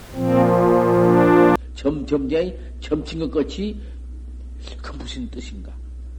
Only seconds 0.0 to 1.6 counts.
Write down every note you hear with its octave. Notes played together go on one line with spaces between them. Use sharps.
A#2 F3 C4
D4